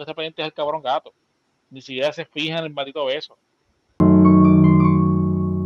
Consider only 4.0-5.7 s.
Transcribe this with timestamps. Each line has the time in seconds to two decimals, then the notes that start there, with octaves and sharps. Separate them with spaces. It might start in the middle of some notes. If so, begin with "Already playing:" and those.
Already playing: F#2 D#3 F#3 A3 C6
4.25 C#6
4.44 D6
4.64 C6
4.80 C#6 D6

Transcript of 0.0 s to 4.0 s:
está pendiente es el cabrón gato. Ni siquiera se fija en el maldito beso.